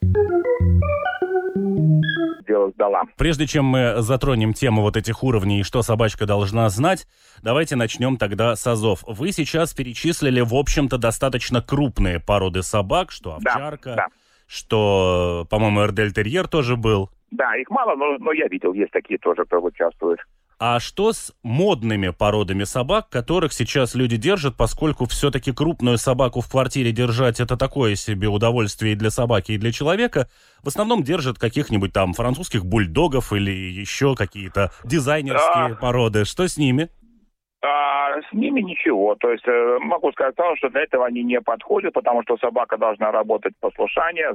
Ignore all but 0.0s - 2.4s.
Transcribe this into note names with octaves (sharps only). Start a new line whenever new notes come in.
F#2
G#4
F4
B4
F2
D5
F#5
F#4
G3
D#3
G#6
E4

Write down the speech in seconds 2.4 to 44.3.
дело сдала. Прежде чем мы затронем тему вот этих уровней и что собачка должна знать, давайте начнем тогда с азов. Вы сейчас перечислили, в общем-то, достаточно крупные породы собак, что овчарка, да, да. что, по-моему, эрдельтерьер тоже был. Да, их мало, но, но я видел, есть такие тоже, кто участвует. А что с модными породами собак, которых сейчас люди держат, поскольку все-таки крупную собаку в квартире держать это такое себе удовольствие и для собаки, и для человека, в основном держат каких-нибудь там французских бульдогов или еще какие-то дизайнерские а... породы. Что с ними? А, с ними ничего. То есть э, могу сказать что для этого они не подходят, потому что собака должна работать послушание,